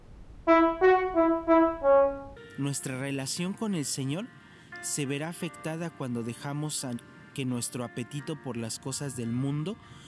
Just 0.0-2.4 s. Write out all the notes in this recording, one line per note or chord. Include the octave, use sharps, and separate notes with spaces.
E4
F#4
E4
E4
C#4